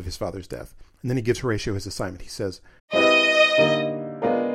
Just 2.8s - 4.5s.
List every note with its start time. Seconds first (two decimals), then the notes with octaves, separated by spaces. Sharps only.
2.93 G#3 C4 E4 G4 B4 D#5
3.58 D3 G3 A#3 D#4
4.22 G#3 B3 D4 F4 A#4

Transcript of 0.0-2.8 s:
his father's death. And then he gives Horatio his assignment. He says,